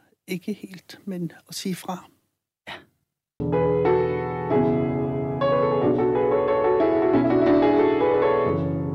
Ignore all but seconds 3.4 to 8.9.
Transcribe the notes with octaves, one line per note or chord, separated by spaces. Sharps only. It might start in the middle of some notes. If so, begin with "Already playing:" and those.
Already playing: E1 E2 D3
G#4 B4
F#4 A4
F#1 E2 B2 E4 G#4
C#5
B4
A4
G#4
B1 B2 D4 F#4
F#4 A4
G#4 B4
A4 C#5
A4 C#5
F#4 A4
E4 G#4
F#4
B1 B2 C#4 E4
E4
D4 F#4
E4
D4 F#4
E4 G#4
F#4 A4
G#4 B4
B4
A4 C#5
F#1 F#2 E3